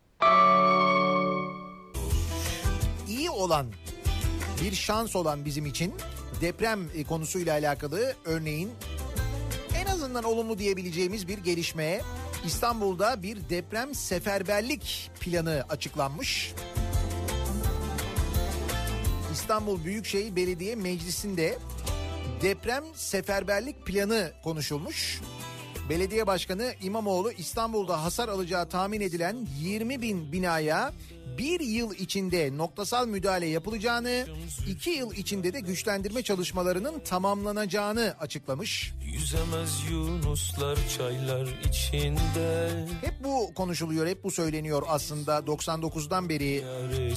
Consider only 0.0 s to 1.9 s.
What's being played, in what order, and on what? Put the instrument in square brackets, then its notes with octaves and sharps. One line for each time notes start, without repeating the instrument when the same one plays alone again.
[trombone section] D3 F#3 [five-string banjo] E5 [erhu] C#6 [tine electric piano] D6